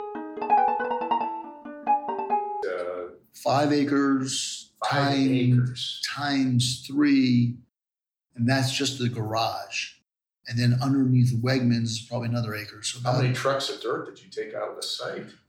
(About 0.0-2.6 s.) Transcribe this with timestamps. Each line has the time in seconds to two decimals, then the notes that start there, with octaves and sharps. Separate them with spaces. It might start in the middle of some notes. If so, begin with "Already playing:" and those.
Already playing: G#4
0.15 D#4
0.37 G#4 A5
0.50 G#5
0.57 B4 G5
0.68 A5
0.79 B4 B5
0.84 A5
0.91 A#5
1.01 E4 A5
1.11 A#5
1.20 E4 A5
1.44 D4
1.65 D4
1.86 D4 G#5
2.08 G4 A#5
2.18 A5
2.30 G#4 G#5